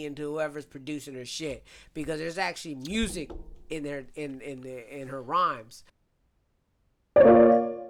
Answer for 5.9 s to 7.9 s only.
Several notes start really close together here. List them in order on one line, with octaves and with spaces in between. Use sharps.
D5 C#5 A#3 F4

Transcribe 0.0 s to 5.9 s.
into whoever's producing her shit because there's actually music in there in in the, in her rhymes.